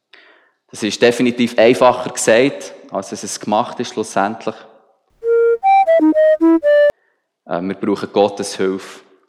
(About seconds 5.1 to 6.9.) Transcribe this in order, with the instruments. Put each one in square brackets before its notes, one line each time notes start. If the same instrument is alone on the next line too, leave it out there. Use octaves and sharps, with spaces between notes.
[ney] A#4
G5
E5
D#4
D#5
E4
D5